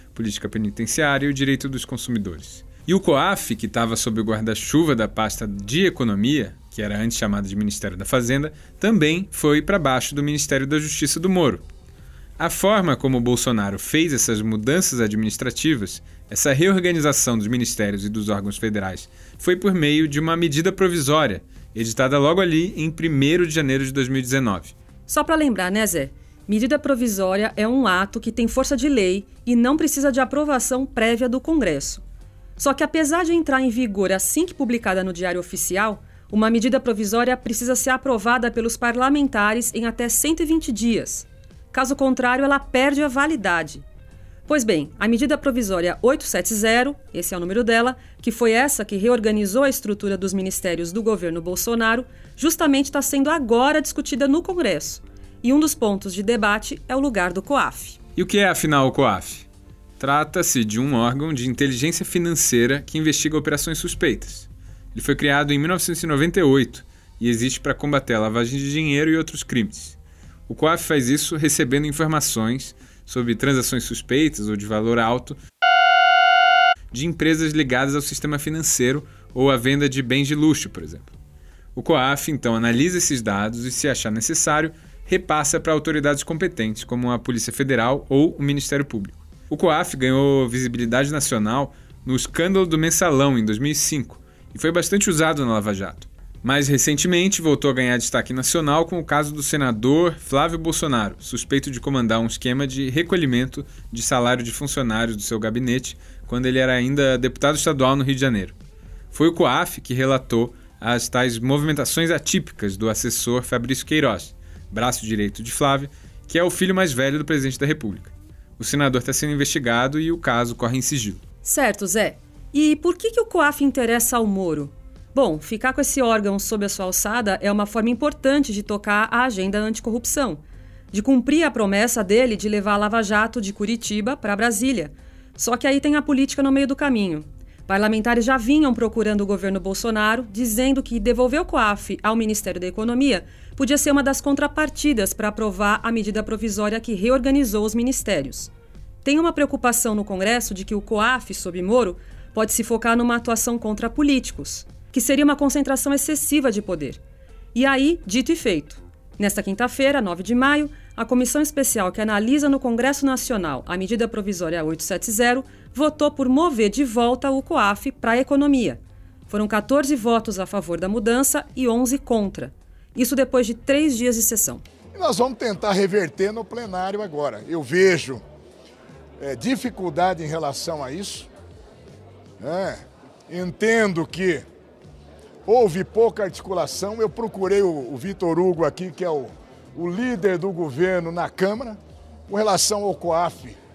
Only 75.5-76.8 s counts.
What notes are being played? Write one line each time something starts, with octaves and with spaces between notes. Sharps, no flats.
F5 F#5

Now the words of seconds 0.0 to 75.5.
política penitenciária e o direito dos consumidores. E o COAF, que estava sob o guarda-chuva da pasta de Economia, que era antes chamada de Ministério da Fazenda, também foi para baixo do Ministério da Justiça do Moro. A forma como Bolsonaro fez essas mudanças administrativas, essa reorganização dos ministérios e dos órgãos federais, foi por meio de uma medida provisória editada logo ali em 1 de janeiro de 2019. Só para lembrar, né, Zé? Medida provisória é um ato que tem força de lei e não precisa de aprovação prévia do Congresso. Só que, apesar de entrar em vigor assim que publicada no Diário Oficial, uma medida provisória precisa ser aprovada pelos parlamentares em até 120 dias. Caso contrário, ela perde a validade. Pois bem, a medida provisória 870, esse é o número dela, que foi essa que reorganizou a estrutura dos ministérios do governo Bolsonaro, justamente está sendo agora discutida no Congresso. E um dos pontos de debate é o lugar do COAF. E o que é, afinal, o COAF? Trata-se de um órgão de inteligência financeira que investiga operações suspeitas. Ele foi criado em 1998 e existe para combater a lavagem de dinheiro e outros crimes. O COAF faz isso recebendo informações sobre transações suspeitas ou de valor alto